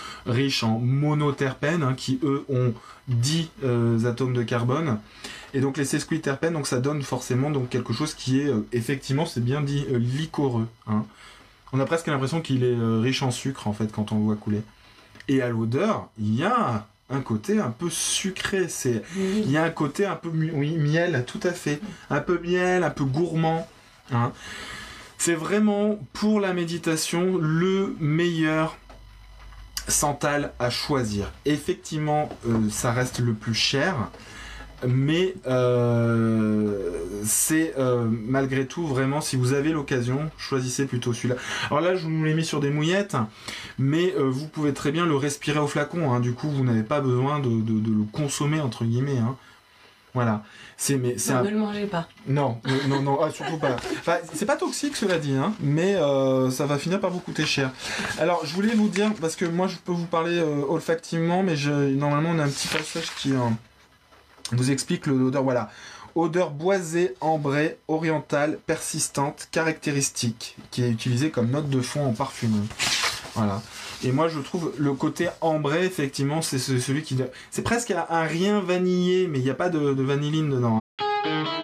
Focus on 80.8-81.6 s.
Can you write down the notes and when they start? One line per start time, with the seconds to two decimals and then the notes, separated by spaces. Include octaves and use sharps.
81.00 G#4
81.25 D#3
81.46 E4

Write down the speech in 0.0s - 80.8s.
riches en monoterpènes hein, qui eux ont 10 atomes de carbone et donc les sesquiterpènes donc ça donne forcément donc quelque chose qui est effectivement c'est bien dit liquoreux hein. On a presque l'impression qu'il est euh, riche en sucre en fait quand on le voit couler. Et à l'odeur, il y a un côté un peu sucré. Il y a un côté un peu oui, miel, tout à fait, un peu miel, un peu gourmand. Hein. C'est vraiment pour la méditation le meilleur santal à choisir. Effectivement, euh, ça reste le plus cher mais euh, c'est euh, malgré tout vraiment si vous avez l'occasion choisissez plutôt celui-là alors là je vous l'ai mis sur des mouillettes mais vous pouvez très bien le respirer au flacon hein. du coup vous n'avez pas besoin de, le consommer entre guillemets hein. Voilà. C'est mais c'est Non, un- ne le mangez pas. non non non, non, ah, surtout pas. Enfin, c'est pas toxique cela dit, hein, mais euh, ça va finir par vous coûter cher. Alors je voulais vous dire parce que moi je peux vous parler euh, olfactivement, mais je, normalement on a un petit passage qui euh, vous explique l'odeur. Voilà. Odeur boisée, ambrée, orientale, persistante, caractéristique, qui est utilisée comme note de fond en parfumerie. Voilà. Et moi, je trouve le côté ambré, effectivement, c'est ce- celui qui. C'est presque un, rien vanillé, mais il n'y a pas de, vanilline dedans.